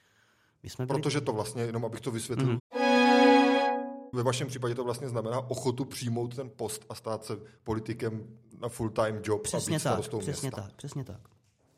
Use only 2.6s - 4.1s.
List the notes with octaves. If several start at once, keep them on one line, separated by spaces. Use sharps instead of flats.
B3 C#4 G#5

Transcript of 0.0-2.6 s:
My jsme byli... Protože to vlastně, jenom abych to vysvětlil, mm-hmm.